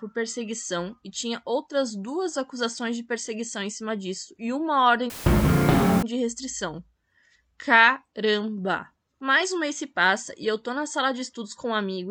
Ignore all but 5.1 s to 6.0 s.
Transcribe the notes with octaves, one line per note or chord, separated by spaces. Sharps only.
G#1 C#2 A2 F3
F2 D3 E3 F3
C3 F#3 G3 A3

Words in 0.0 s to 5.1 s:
por perseguição e tinha outras duas acusações de perseguição em cima disso e uma ordem